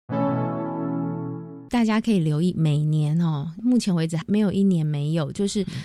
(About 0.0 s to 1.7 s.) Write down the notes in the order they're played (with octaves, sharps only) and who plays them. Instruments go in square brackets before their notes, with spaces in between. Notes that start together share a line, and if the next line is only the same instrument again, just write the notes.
[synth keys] B2 E3 A3 C#4 E4 A4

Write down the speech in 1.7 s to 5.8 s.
大家可以留意，每年哦，目前为止没有一年没有，就是